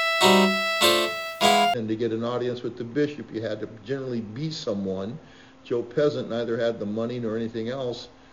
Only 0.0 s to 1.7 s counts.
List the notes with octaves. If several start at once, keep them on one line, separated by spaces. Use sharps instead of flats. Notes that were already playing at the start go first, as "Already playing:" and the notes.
Already playing: E5
G3 C4 D#4 F#4
A3 D4 F4 A4 C5
E3 G#3 B3 E4 F5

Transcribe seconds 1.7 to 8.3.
And to get an audience with the bishop, you had to generally be someone. Joe Peasant neither had the money nor anything else